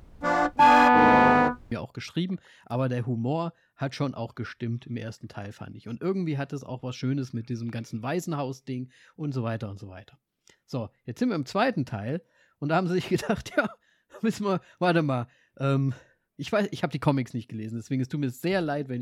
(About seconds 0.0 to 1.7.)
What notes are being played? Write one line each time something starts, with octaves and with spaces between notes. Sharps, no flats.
F3 B3 D4
B3 D4 G#5 A5
D2 G#2 D#3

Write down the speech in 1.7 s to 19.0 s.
ja auch geschrieben, aber der Humor hat schon auch gestimmt im ersten Teil, fand ich. Und irgendwie hat es auch was Schönes mit diesem ganzen Waisenhaus-Ding und so weiter und so weiter. So, jetzt sind wir im zweiten Teil und da haben sie sich gedacht, ja, müssen wir, warte mal, ähm, ich weiß, ich habe die Comics nicht gelesen, deswegen es tut mir sehr leid, wenn